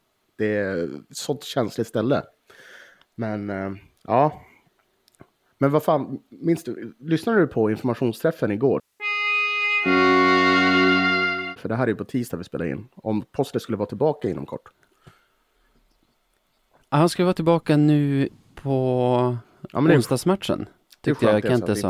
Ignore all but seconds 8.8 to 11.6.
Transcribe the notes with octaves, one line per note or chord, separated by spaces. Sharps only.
G#4
F#2 F#4 F5